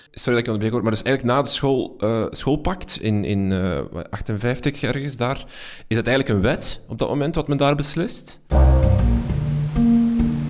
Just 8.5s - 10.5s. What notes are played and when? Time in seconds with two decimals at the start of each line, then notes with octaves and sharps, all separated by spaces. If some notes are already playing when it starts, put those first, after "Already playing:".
8.51 C2
8.83 G2
8.99 A#1
9.16 D3
9.29 D3
9.76 A#3
10.19 D3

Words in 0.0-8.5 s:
Sorry dat ik onderbreek hoor, maar dus eigenlijk na het school, uh, schoolpact in, in uh, 58 ergens daar, is het eigenlijk een wet op dat moment wat men daar beslist?